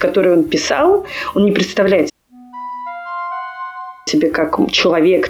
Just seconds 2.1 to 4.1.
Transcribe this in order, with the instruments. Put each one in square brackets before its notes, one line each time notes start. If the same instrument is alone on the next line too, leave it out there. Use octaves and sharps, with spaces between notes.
[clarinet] B3
[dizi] B5
[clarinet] F5
[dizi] C6
[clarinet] F#5